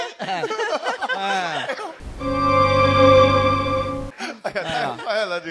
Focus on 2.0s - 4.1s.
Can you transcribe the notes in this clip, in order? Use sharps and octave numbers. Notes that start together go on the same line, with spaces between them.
G1 C#4 C5 D6